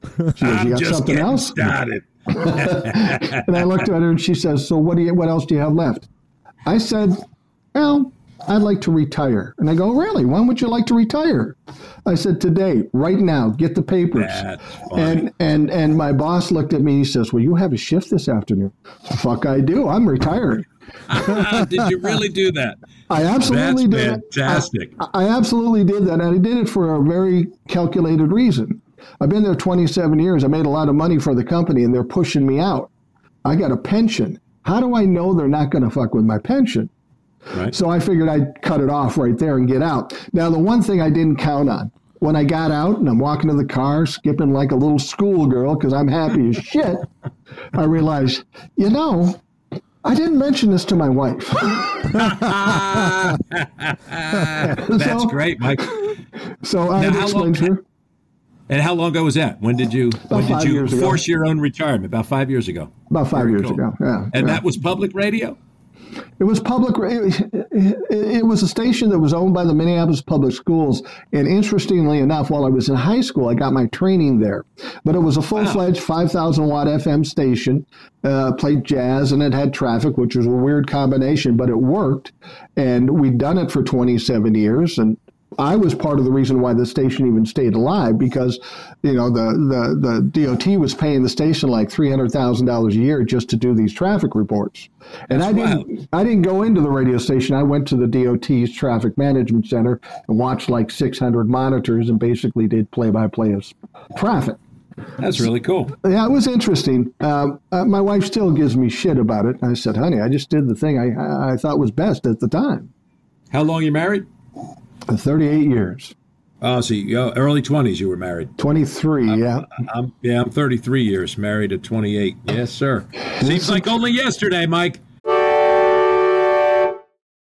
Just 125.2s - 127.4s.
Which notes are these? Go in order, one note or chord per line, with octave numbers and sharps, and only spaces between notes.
F#4 G4 A4 D5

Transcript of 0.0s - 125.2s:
She goes, "You got something else?" started. and I looked at her and she says, "So what do you? What else do you have left?" I said, "Well, I'd like to retire." And I go, "Really? When would you like to retire?" I said, "Today, right now. Get the papers." And and and my boss looked at me. And he says, "Well, you have a shift this afternoon." Fuck, I do. I'm retired. Did you really do that? I absolutely That's did. fantastic. I, I absolutely did that, and I did it for a very calculated reason. I've been there 27 years. I made a lot of money for the company, and they're pushing me out. I got a pension. How do I know they're not going to fuck with my pension? Right. So I figured I'd cut it off right there and get out. Now, the one thing I didn't count on when I got out and I'm walking to the car, skipping like a little schoolgirl because I'm happy as shit, I realized, you know, I didn't mention this to my wife. That's So- great, Mike. So I Now, had to how explain long- to her. And how long ago was that? When did you when did you years ago. force your own retirement? About five years ago. About five Very years cool. ago. Yeah. And yeah. that was public radio. It was public. It was a station that was owned by the Minneapolis Public Schools. And interestingly enough, while I was in high school, I got my training there. But it was a full fledged 5,000 watt FM station, uh, played jazz, and it had traffic, which was a weird combination, but it worked. And we'd done it for 27 years. And I was part of the reason why the station even stayed alive because, you know, the, the, the DOT was paying the station like three hundred thousand dollars a year just to do these traffic reports. And I That's didn't I didn't go into the radio station. I went to the DOT's traffic management center and watched like six hundred monitors and basically did play by play of traffic. That's really cool. Yeah, it was interesting. Um, uh, my wife still gives me shit about it. I said, "Honey, I just did the thing I I, I thought was best at the time." How long you married? Thirty eight years, Oh, so you, oh, early twenties. You were married. twenty three. Yeah. I'm yeah. I'm 33 years married at 28. Yes, sir. Seems like only yesterday, Mike.